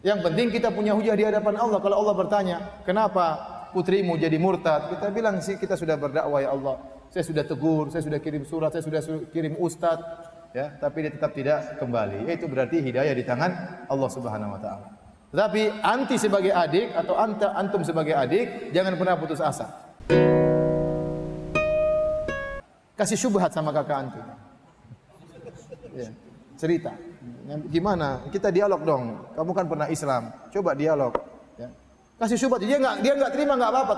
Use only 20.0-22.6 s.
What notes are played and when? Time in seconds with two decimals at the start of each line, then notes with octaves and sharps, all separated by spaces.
20.10 D#3 F#3 B3 B4
21.55 D#5
22.28 C#5